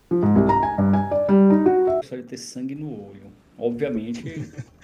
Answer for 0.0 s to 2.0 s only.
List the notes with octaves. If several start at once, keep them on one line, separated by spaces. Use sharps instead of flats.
F3
G#2
C2
A#5
G#5
G2
G#5
D5
G3
D#4
F#4
E5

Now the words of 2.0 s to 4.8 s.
história de ter sangue no olho. Obviamente.